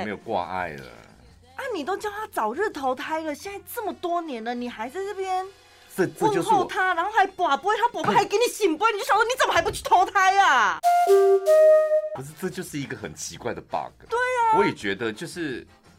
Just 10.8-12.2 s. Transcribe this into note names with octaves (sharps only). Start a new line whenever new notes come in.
F5
G4
D#5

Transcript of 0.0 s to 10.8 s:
没有挂碍了。啊，你都叫他早日投胎了，现在这么多年了，你还在这边问候他，然后还宝贝，他宝贝还给你醒杯，你就想说你怎么还不去投胎啊？